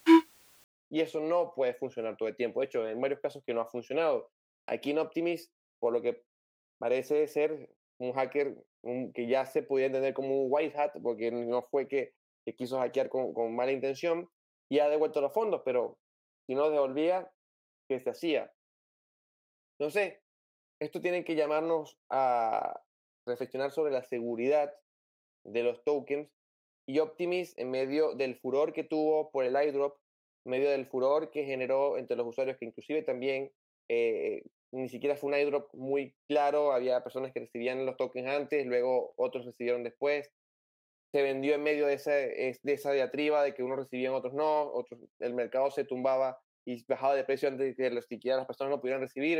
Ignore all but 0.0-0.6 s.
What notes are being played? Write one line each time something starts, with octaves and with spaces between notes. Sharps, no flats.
E4